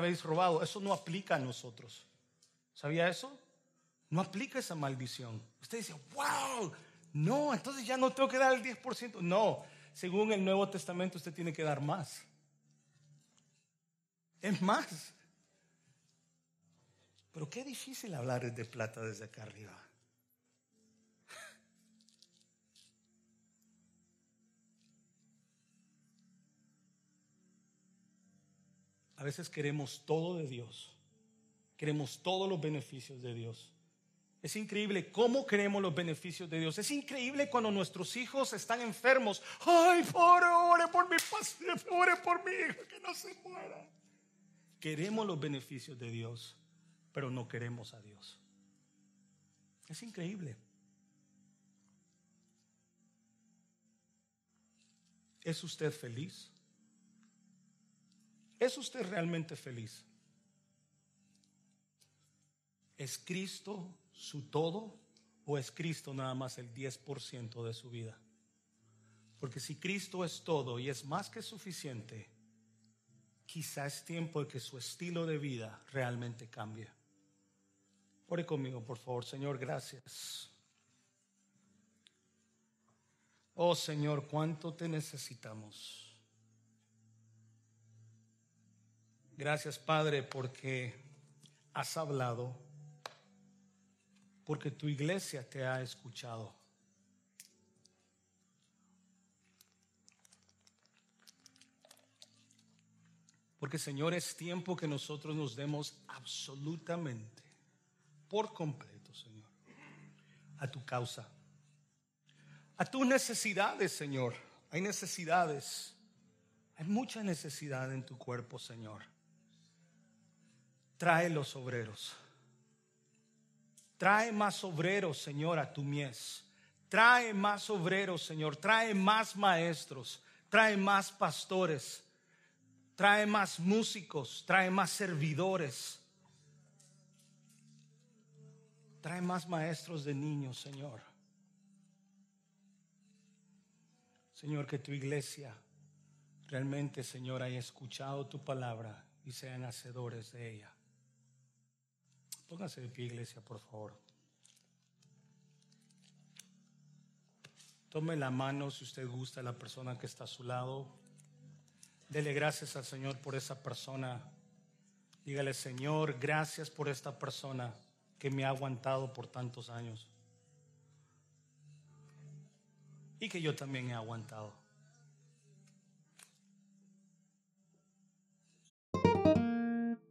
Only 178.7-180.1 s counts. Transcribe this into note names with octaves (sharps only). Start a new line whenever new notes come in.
C5
A#4
G4
D#4
A#3